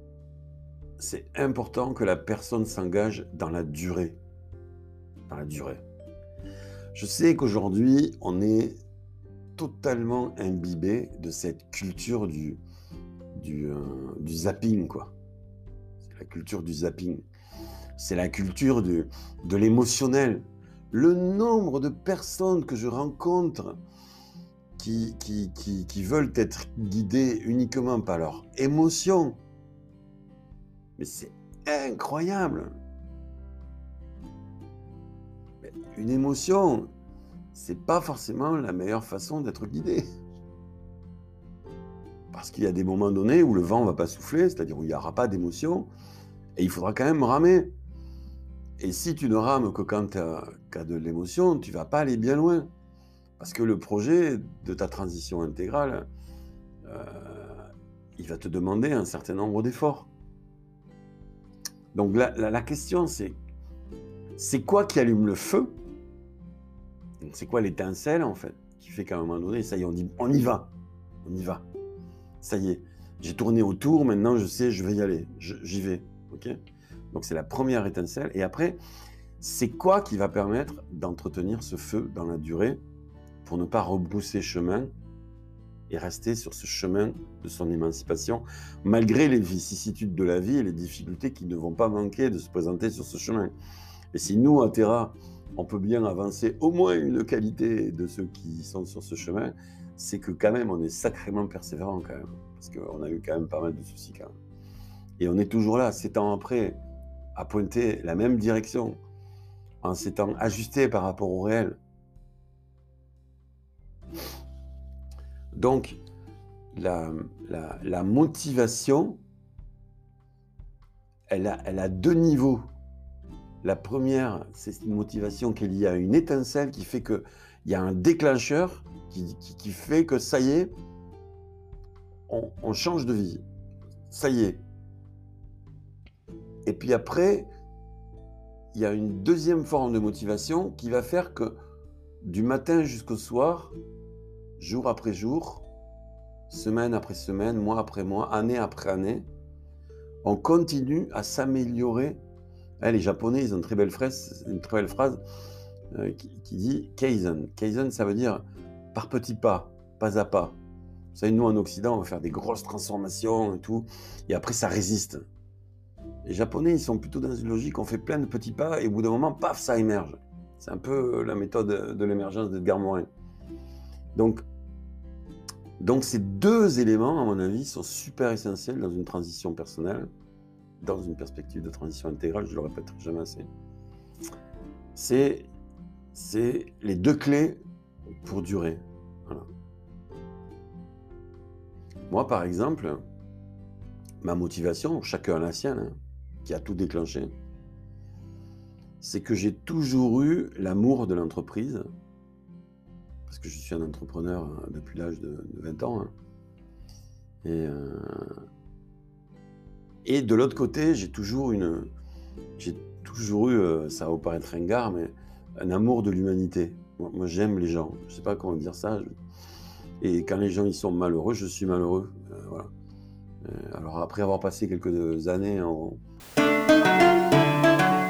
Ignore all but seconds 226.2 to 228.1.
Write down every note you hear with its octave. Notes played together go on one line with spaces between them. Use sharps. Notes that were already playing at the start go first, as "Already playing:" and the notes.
A3 D4
D#4
F#3
F4
D3 E4
E4
F#3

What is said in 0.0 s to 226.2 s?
c'est important que la personne s'engage dans la durée. Dans la durée. Je sais qu'aujourd'hui, on est totalement imbibé de cette culture du, du, euh, du zapping, quoi la culture du zapping. C'est la culture de, de l'émotionnel. Le nombre de personnes que je rencontre qui, veulent être guidées uniquement par leur émotion, mais c'est incroyable. une émotion, c'est pas forcément la meilleure façon d'être guidé. Parce qu'il y a des moments donnés où le vent ne va pas souffler, c'est-à-dire où il n'y aura pas d'émotion, et il faudra quand même ramer. Et si tu ne rames que quand tu as, de l'émotion, tu vas pas aller bien loin. Parce que le projet de ta transition intégrale, euh, il va te demander un certain nombre d'efforts. Donc la, question, c'est c'est quoi qui allume le feu? C'est quoi l'étincelle, en fait, qui fait qu'à un moment donné, ça y est, on dit on y va, on y va ça y est, j'ai tourné autour, maintenant je sais, je vais y aller, j'y vais. ok? Donc c'est la première étincelle. Et après, c'est quoi qui va permettre d'entretenir ce feu dans la durée pour ne pas rebrousser chemin et rester sur ce chemin de son émancipation, malgré les vicissitudes de la vie et les difficultés qui ne vont pas manquer de se présenter sur ce chemin? Et si nous, à Terra, on peut bien avancer au moins une qualité de ceux qui sont sur ce chemin, c'est que quand même, on est sacrément persévérant quand même. Parce qu'on a eu quand même pas mal de soucis quand même. Et on est toujours là, sept ans après, à pointer la même direction, en s'étant ajusté par rapport au réel. Donc, la, la, motivation, elle a, elle a deux niveaux. La première, c'est une motivation qui est liée à une étincelle qui fait qu'il y a un déclencheur qui, fait que ça y est, on, change de vie. Ça y est. Et puis après, il y a une deuxième forme de motivation qui va faire que du matin jusqu'au soir, jour après jour, semaine après semaine, mois après mois, année après année, on continue à s'améliorer. Eh, les Japonais, ils ont une très belle phrase, une très belle phrase euh, qui, dit Kaizen. Kaizen, ça veut dire par petits pas, pas à pas. Vous savez, nous en Occident, on va faire des grosses transformations et tout, et après ça résiste. Les Japonais, ils sont plutôt dans une logique, on fait plein de petits pas, et au bout d'un moment, paf, ça émerge. C'est un peu la méthode de l'émergence d'Edgar Morin. Donc, donc ces deux éléments, à mon avis, sont super essentiels dans une transition personnelle, dans une perspective de transition intégrale, je le répète jamais assez. C'est les deux clés pour durer. Moi, par exemple, ma motivation, chacun la sienne, hein, qui a tout déclenché, c'est que j'ai toujours eu l'amour de l'entreprise, parce que je suis un entrepreneur hein, depuis l'âge de, 20 ans. Hein. Et, euh, et de l'autre côté, j'ai toujours toujours eu, euh, ça va paraître ringard, mais un amour de l'humanité. Moi, j'aime les gens. Je ne sais pas comment dire ça. Et quand les gens ils sont malheureux, je suis malheureux. Euh, voilà. Euh, alors après avoir passé quelques années en,